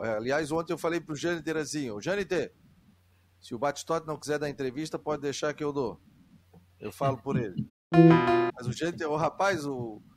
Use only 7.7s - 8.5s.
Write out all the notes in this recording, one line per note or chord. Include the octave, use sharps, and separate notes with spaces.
E3 F4
B2
F4